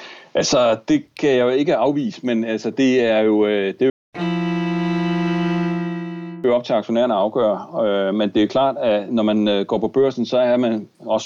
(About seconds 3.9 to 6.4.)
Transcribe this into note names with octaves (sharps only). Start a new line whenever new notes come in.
F3 E4